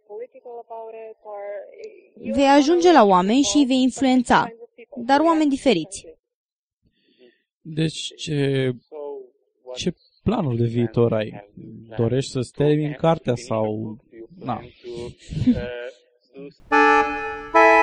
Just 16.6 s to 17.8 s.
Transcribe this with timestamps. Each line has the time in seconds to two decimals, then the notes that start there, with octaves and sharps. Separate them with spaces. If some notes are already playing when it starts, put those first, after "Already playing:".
16.72 D4 A4 D5 G#5
17.54 E4 A4 E5 G#5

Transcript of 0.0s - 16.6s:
Vei ajunge la oameni și îi vei influența, dar oameni diferiți. Deci, ce, ce planuri de viitor ai? Dorești să-ți termini cartea sau... Na.